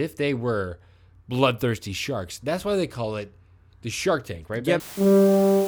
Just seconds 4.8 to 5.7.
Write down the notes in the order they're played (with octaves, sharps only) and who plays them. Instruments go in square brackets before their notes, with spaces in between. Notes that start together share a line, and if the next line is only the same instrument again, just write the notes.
[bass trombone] G3